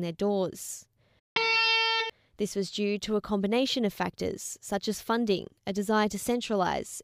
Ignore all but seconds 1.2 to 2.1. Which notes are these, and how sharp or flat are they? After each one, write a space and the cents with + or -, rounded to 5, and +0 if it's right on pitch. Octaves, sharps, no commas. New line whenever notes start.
A4 +45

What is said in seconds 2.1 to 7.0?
This was due to a combination of factors, such as funding, a desire to centralise,